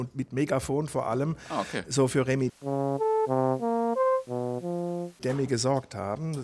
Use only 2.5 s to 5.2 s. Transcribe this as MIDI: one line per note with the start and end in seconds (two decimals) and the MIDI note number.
2.64 2.95 49
2.99 3.23 69
3.28 3.54 48
3.61 3.91 58
3.96 4.17 72
4.29 4.57 47
4.62 5.05 53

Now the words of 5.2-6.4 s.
Demi gesorgt haben. Das